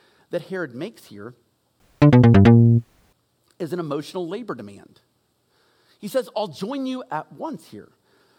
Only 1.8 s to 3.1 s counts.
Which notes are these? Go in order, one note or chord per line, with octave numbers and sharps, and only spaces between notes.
D3
B2
A#2
G2
A#2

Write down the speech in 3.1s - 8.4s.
is an emotional labor demand. He says, I'll join you at once here.